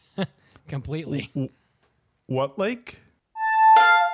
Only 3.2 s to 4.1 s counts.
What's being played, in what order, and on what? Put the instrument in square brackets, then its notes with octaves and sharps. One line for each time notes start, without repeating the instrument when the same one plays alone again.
[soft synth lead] A5
[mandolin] F5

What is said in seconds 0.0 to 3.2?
completely. What lake